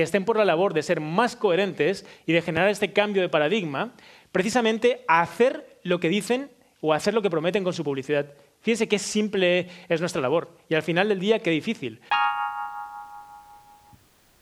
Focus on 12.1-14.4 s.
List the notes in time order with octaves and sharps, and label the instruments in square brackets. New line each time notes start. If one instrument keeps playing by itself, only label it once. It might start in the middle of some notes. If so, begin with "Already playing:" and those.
[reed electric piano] G#5 A#5 C#6 D#6 F6